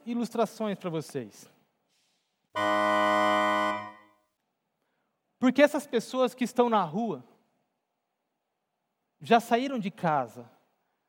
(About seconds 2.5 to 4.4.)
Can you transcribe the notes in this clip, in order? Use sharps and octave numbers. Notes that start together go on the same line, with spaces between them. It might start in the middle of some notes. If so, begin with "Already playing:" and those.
G#2 D#5 B5 C6 D6 F#6